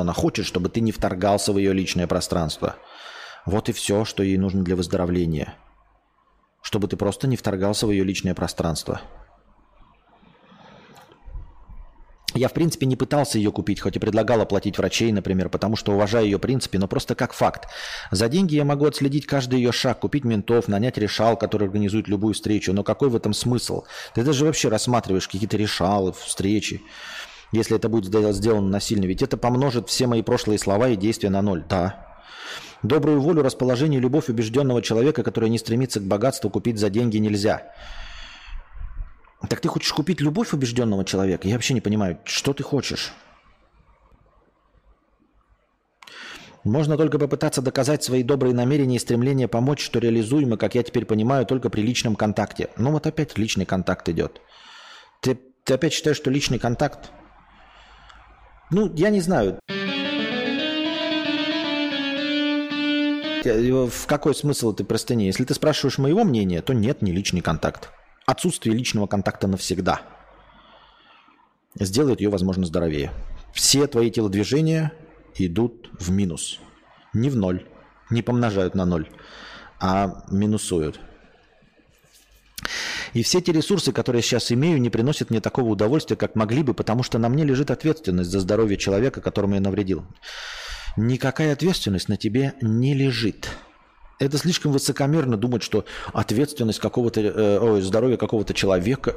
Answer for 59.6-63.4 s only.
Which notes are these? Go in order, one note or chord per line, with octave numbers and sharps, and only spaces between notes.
G3
C#4
D4
A3
B3
C#4
D#4
E4
D#4
E4
D#4
D4
D#4
E4
D4
C#4
D4
D4
D#4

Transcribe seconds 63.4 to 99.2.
в какой смысл этой простыни. Если ты спрашиваешь моего мнения, то нет, не личный контакт. Отсутствие личного контакта навсегда– сделает ее, возможно, здоровее. Все твои телодвижения идут в минус. Не в ноль, не помножают на ноль, а минусуют. И все те ресурсы, которые я сейчас имею, не приносят мне такого удовольствия, как могли бы, потому что на мне лежит ответственность за здоровье человека, которому я навредил. Никакая ответственность на тебе не лежит. Это слишком высокомерно думать, что ответственность какого-то, э, здоровья какого-то человека